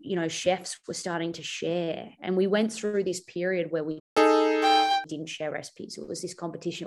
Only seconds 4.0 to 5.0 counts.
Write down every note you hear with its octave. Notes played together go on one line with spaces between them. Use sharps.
D#4 G#4 A4
G5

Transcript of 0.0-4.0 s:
You know, chefs were starting to share, and we went through this period where we